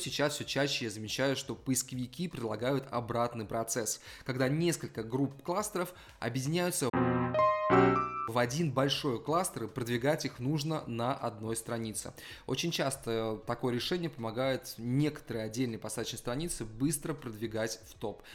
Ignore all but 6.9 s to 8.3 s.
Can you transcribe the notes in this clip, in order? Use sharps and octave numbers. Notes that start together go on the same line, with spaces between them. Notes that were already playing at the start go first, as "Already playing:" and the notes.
F2 B2 C4
D#5 C6
B1 C#4 F#4 G4 E6
D6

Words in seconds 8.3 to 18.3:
в один большой кластер и продвигать их нужно на одной странице. Очень часто такое решение помогает некоторые отдельные посадочные страницы быстро продвигать в топ.